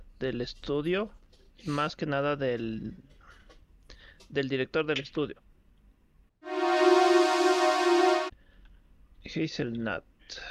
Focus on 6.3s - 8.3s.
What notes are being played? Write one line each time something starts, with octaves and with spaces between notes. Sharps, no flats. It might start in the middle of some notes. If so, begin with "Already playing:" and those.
D#4 F4 F#4